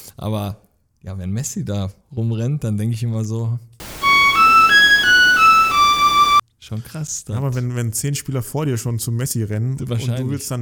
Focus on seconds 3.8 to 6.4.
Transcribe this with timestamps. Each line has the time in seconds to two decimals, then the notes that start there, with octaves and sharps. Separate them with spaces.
4.03 C#6
4.37 E6
4.71 G#6
5.05 F#6
5.39 E6
5.74 D6